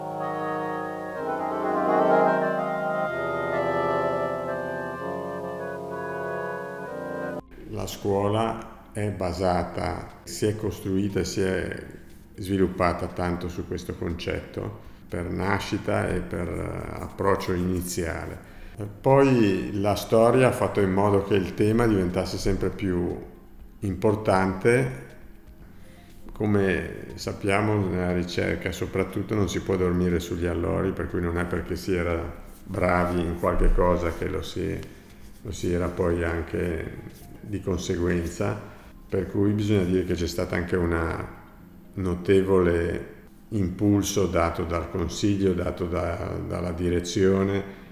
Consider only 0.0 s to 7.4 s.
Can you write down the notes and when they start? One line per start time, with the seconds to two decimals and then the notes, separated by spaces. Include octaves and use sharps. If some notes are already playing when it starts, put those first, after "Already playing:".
Already playing: G#2 D#3 F#3
0.19 C#5 D#5
1.14 F#2 D#3 G#3 C4 A#4 C5
1.26 A4 B4
1.38 G#4 A#4
1.51 G4 A4
1.62 F#4 G#4
1.74 F4 G4
1.86 F#4 G#4
1.98 G4 A4
2.10 G#4 A#4
2.25 A#4 C5
2.41 C5 D5
2.57 D#5 F5
3.05 E2 C3 F3
3.52 D5 E5
4.47 C5 D5
4.95 F#2 C#3 F3
5.42 C5 D5
5.59 B4 C#5
5.90 B4 C#5
6.81 C#5
6.85 F2 D3 G3 B3 A#4 C5
7.21 B4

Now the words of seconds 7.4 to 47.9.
La scuola è basata, si è costruita e si è sviluppata tanto su questo concetto per nascita e per eh, approccio iniziale. Poi la storia ha fatto in modo che il tema diventasse sempre più importante. Come sappiamo nella ricerca soprattutto non si può dormire sugli allori, per cui non è perché si era bravi in qualche cosa che lo si, lo si era poi anche di conseguenza per cui bisogna dire che c'è stato anche un notevole impulso dato dal Consiglio, dato da, dalla direzione